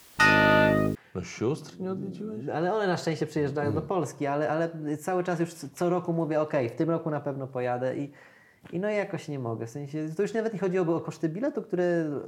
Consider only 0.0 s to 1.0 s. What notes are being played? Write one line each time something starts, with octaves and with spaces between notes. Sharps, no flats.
G#1 D4 D#5